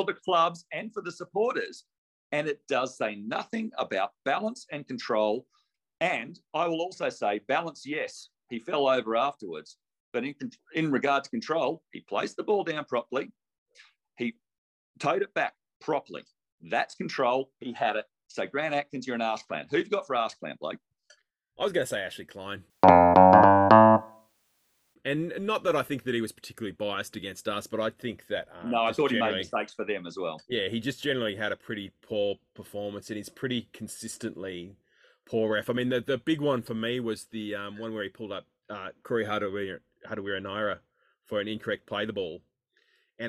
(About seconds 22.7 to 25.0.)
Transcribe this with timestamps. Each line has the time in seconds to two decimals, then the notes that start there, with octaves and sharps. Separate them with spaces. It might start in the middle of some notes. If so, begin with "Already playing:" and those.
22.83 F#2
22.88 F2
23.16 F#2
23.33 G#2
23.43 G2
23.71 A2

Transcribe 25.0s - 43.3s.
and not that I think that he was particularly biased against us, but I think that um, no, I thought he made mistakes for them as well. Yeah, he just generally had a pretty poor performance, and he's pretty consistently poor ref. I mean, the the big one for me was the um, one where he pulled up uh, Corey Hadawira Naira for an incorrect play the ball, and